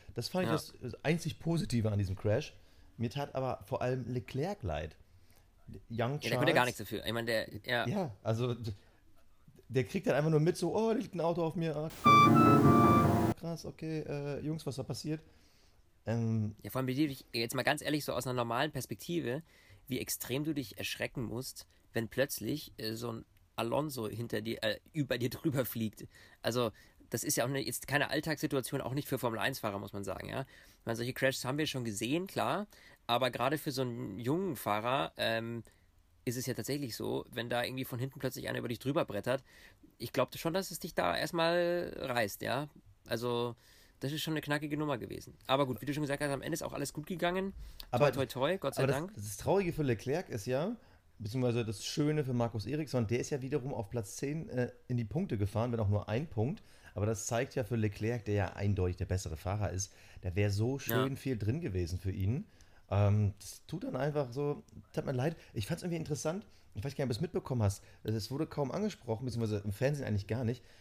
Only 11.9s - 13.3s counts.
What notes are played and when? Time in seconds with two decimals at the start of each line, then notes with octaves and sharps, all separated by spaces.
12.05 A2 C#3 D6
12.17 E3
12.25 A#2 D3
12.35 D3 E6
12.45 A2 C#3
12.64 G2 A#2 D6
12.84 F2 A2
12.96 A2
13.03 G2 A#2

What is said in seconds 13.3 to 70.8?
krass, okay, äh, Jungs, was da passiert? Ähm, ja, vor allem dich jetzt mal ganz ehrlich so aus einer normalen Perspektive, wie extrem du dich erschrecken musst, wenn plötzlich äh, so ein Alonso hinter dir, äh, über dir drüber fliegt. Also, das ist ja auch eine, jetzt keine Alltagssituation, auch nicht für Formel-1-Fahrer, muss man sagen, ja. Ich meine, solche Crashs haben wir schon gesehen, klar, aber gerade für so einen jungen Fahrer ähm, ist es ja tatsächlich so, wenn da irgendwie von hinten plötzlich einer über dich drüber brettert, ich glaube schon, dass es dich da erstmal reißt, ja. Also, das ist schon eine knackige Nummer gewesen. Aber gut, wie du schon gesagt hast, am Ende ist auch alles gut gegangen. Aber, toi, toi, toi, Gott sei Dank. Das, das Traurige für Leclerc ist ja, beziehungsweise das Schöne für Markus Eriksson, der ist ja wiederum auf Platz 10 äh, in die Punkte gefahren, wenn auch nur ein Punkt. Aber das zeigt ja für Leclerc, der ja eindeutig der bessere Fahrer ist, da wäre so schön ja. viel drin gewesen für ihn. Ähm, das tut dann einfach so, tut mir leid. Ich fand es irgendwie interessant. Ich weiß gar nicht, ob du es mitbekommen hast. Es wurde kaum angesprochen, beziehungsweise im Fernsehen eigentlich gar nicht.